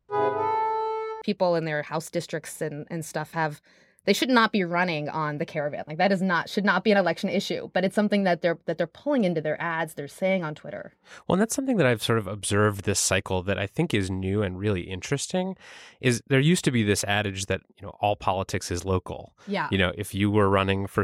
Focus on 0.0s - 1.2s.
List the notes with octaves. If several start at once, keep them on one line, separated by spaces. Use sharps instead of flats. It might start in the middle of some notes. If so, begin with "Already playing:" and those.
G#2 C3 G#4 B4
A4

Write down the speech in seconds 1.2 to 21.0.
people in their house districts and and stuff have they should not be running on the caravan. Like that is not should not be an election issue, but it's something that they're that they're pulling into their ads, they're saying on Twitter. Well, and that's something that I've sort of observed this cycle that I think is new and really interesting is there used to be this adage that, you know, all politics is local. Yeah. You know, if you were running for